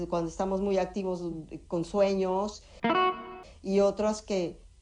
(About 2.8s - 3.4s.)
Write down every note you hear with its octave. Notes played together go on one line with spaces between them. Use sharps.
A#3
E4
F#4